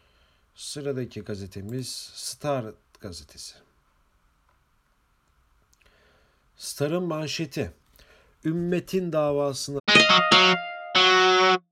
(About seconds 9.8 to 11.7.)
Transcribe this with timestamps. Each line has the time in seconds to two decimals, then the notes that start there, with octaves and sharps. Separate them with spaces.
9.89 G#3
9.95 D#5 F5
10.10 F#3
10.32 F#3 F5
10.96 F#3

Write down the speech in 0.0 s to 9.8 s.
Sıradaki gazetemiz Star gazetesi. Star'ın manşeti Ümmetin davasını